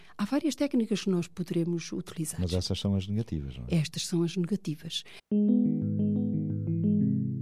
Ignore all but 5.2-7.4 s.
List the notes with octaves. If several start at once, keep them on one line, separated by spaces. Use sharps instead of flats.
G#3
B3
D#3
G#2
G#3
B3
D#3
G#2
E3
G#3
C3